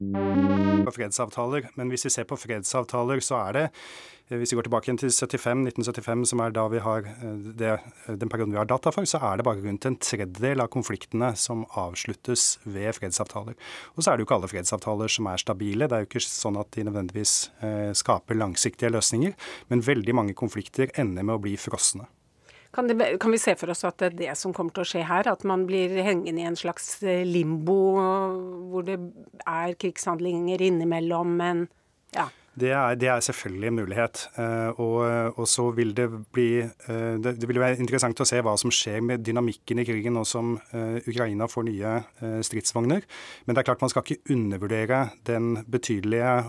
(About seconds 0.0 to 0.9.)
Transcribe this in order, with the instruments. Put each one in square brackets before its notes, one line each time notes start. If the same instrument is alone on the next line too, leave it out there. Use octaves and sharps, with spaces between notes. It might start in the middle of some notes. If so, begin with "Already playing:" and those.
Already playing: [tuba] G2
[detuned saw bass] G3
C#4
C#4
D#4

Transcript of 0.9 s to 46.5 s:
og fredsavtaler. Men hvis vi ser på fredsavtaler, så er det Eh, hvis vi går tilbake igjen til 75, 1975, som er da vi har eh, det, eh, den perioden vi har data for, så er det bare rundt en tredjedel av konfliktene som avsluttes ved fredsavtaler. Og så er det jo ikke alle fredsavtaler som er stabile. Det er jo ikke sånn at de nødvendigvis skaper langsiktige løsninger, men veldig mange konflikter ender med å bli frosne. Kan, det, kan, vi se for oss at det er det som kommer til å skje her? At man blir hengende i en slags limbo hvor det er krigshandlinger innimellom, men ja. Det er, det er, selvfølgelig en mulighet. Uh, og, og, så vil det bli uh, det, det, vil være interessant å se hva som skjer med dynamikken i krigen nå som uh, Ukraina får nye stridsvogner. Men det er klart man skal ikke undervurdere den betydelige